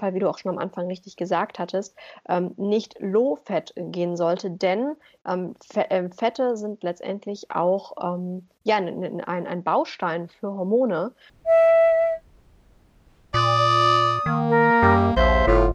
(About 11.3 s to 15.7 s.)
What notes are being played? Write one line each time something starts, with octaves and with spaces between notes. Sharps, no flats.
E5
A#2 D5 D#6
D#3 A#3
A#4
F#2 G3
A#1 D#2 C5 E5
G1 A2 F4